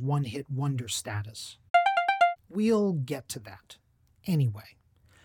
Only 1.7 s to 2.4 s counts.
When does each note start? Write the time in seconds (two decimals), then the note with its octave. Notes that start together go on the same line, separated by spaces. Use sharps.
1.74 F5
1.86 G5
1.97 F5
2.08 G5
2.21 F5